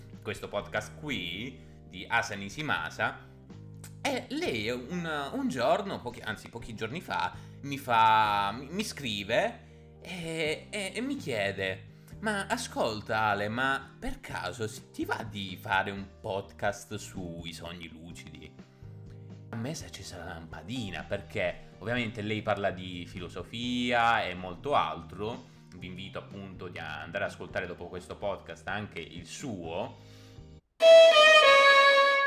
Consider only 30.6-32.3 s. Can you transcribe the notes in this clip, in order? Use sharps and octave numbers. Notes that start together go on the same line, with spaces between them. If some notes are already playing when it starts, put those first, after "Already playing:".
E5
D#5
C#5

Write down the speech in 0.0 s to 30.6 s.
questo podcast qui di Asa Nishimasa e lei un, un giorno, pochi, anzi pochi giorni fa, mi fa. mi, scrive e, e, e mi chiede. Ma ascolta Ale, ma per caso ti va di fare un podcast sui sogni lucidi? A me è accesa la lampadina perché ovviamente lei parla di filosofia e molto altro. Vi invito appunto ad andare ad ascoltare dopo questo podcast anche il suo